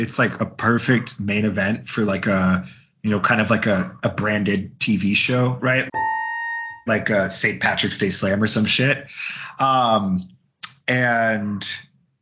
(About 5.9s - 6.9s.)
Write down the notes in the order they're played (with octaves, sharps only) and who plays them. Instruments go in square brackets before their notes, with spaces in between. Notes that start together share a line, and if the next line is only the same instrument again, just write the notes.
[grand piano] A5 [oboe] A#5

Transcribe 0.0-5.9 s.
It's like a perfect main event for like a you know, kind of like a, a branded TV show, right?